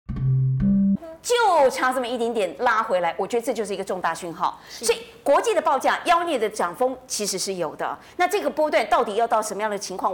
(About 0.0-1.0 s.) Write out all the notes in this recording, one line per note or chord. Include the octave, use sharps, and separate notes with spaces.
A#2
C3
G3